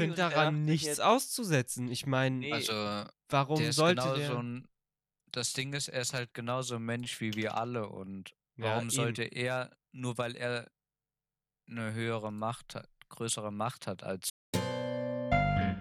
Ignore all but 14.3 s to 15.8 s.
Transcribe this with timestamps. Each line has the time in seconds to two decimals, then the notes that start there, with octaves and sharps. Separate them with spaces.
14.54 B2 C5 D5
15.32 G1 F5
15.56 F#2 A2 G#3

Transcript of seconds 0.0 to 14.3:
finde und daran nichts jetzt- auszusetzen. Ich meine, Nee. Also, warum sollte genau der... so ein. Das Ding ist, er ist halt genauso ein Mensch wie wir alle. Und Ja, warum eben. sollte er, nur weil er eine höhere Macht hat, größere Macht hat als